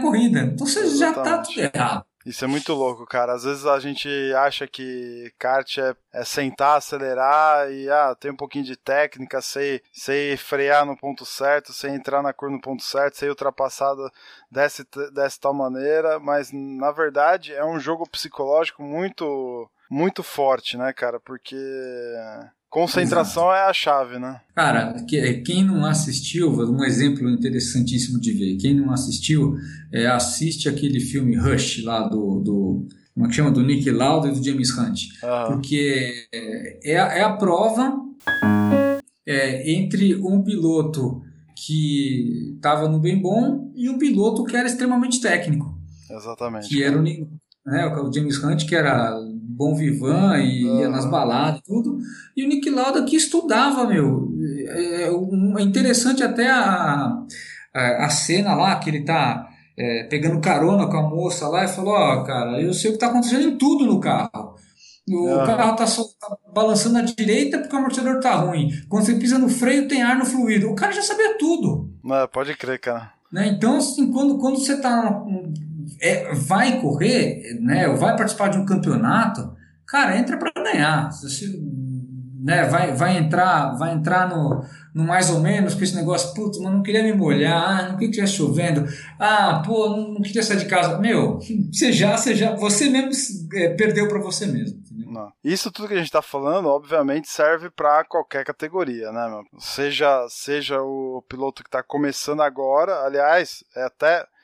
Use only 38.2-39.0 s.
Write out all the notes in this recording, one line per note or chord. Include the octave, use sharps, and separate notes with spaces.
G#6
G#2
C#4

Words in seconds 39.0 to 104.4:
é, entre um piloto que estava no bem bom e um piloto que era extremamente técnico. Exatamente. Que era o, né, o James Hunt, que era bom vivan e uhum. ia nas baladas e tudo. E o Nick Lauda que estudava, meu. É, é, é interessante até a, a, a, cena lá que ele tá é, pegando carona com a moça lá e falou, ó, oh, cara, eu sei o que tá acontecendo em tudo no carro. O uhum. carro tá, tá, balançando à direita porque o amortecedor tá ruim. Quando você pisa no freio, tem ar no fluido. O cara já sabia tudo. Não, pode crer, cara. Né? Então, assim, quando, quando você tá é, vai correr, né, vai participar de um campeonato, cara, entra para ganhar. Você, né, vai, vai entrar, vai entrar no, no mais ou menos com esse negócio, putz, mas não queria me molhar, ah, não queria que chovendo, ah, pô, não, não, queria sair de casa. Meu, você já, você já, você mesmo é, perdeu para você mesmo. Isso tudo que a gente está falando, obviamente, serve para qualquer categoria, né? Meu? Seja, seja o piloto que está começando agora, aliás, é até